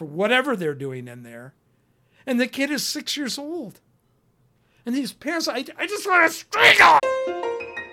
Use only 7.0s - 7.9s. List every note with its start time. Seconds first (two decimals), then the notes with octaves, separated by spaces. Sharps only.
7.03 C5
7.27 F4
7.43 A#4
7.60 D#7
7.77 A#6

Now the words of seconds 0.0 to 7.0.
whatever they're doing in there. And the kid is six years old. And these parents, I, I just want to strangle